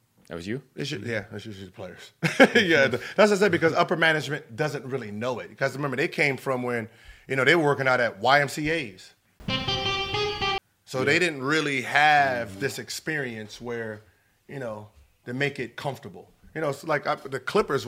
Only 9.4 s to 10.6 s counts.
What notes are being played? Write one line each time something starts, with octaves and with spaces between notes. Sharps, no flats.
C4
G4
G4
G#4
G4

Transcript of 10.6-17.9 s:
so they didn't really have this experience where, you know, to make it comfortable. You know, it's like I, the Clippers.